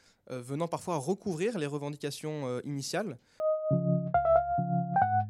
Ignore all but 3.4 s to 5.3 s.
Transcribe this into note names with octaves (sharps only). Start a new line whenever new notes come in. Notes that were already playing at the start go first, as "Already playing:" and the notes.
Already playing: D#5
C#3 F3
C#2 F5
E5
F5
C#3 F3
G5
G#2 F#5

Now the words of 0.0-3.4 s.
venant parfois recouvrir les revendications initiales,